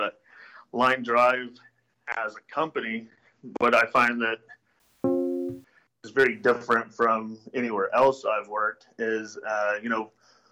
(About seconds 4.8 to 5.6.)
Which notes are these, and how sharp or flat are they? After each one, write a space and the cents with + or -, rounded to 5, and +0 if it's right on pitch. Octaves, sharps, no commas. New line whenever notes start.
C4 +35 F4 +20